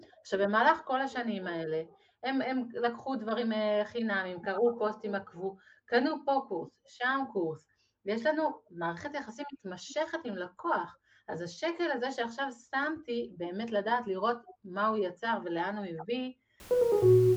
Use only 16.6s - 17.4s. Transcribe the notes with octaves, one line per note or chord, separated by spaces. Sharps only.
B4
A#4
G#4
A#2 F#4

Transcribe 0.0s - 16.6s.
עכשיו במהלך כל השנים האלה, הם, הם לקחו דברים אה, חינמים, קראו פוסטים, עקבו, קנו פה קורס, שם קורס, ויש לנו מערכת יחסים מתמשכת עם לקוח. אז השקל הזה שעכשיו שמתי, באמת לדעת לראות מה הוא יצר ולאן הוא הביא,